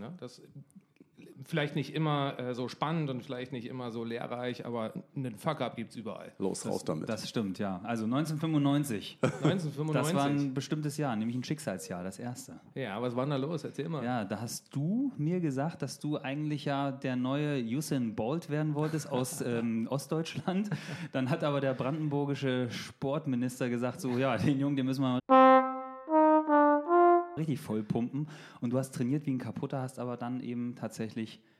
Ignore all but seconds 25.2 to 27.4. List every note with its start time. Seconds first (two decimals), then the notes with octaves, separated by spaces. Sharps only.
25.30 C4
26.10 D#4
26.48 D4
26.89 F4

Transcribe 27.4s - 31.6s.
richtig voll pumpen. Und du hast trainiert wie ein Kaputter, hast aber dann eben tatsächlich